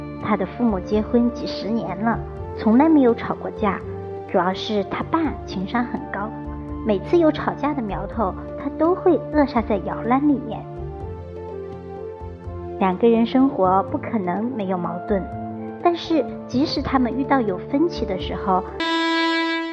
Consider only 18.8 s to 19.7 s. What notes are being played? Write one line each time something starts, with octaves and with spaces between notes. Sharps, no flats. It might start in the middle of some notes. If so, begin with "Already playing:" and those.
Already playing: E4